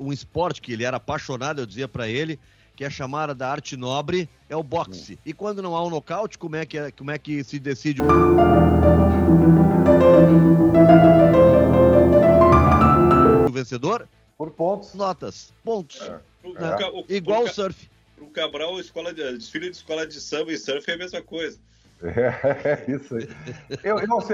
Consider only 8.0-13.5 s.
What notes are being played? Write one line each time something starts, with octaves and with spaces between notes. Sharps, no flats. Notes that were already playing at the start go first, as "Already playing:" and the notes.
Already playing: E2 D3
F3 D6
F3
E1 F5
E2 D5
E2
E2 D5
G3
F2
E3
E3
G3
F2
F2 D5
F2 C5
E3 D5
E3
E3
A1
E3 E5
E3 F5
E3 E5
E3 D5
E1 C5
C3 D5
E1
C5
F3
F3 D5
E1
D5
E2 E5
F3 C6
D2 D6
D2
D6
D2 E6
F3
C3 E6
A3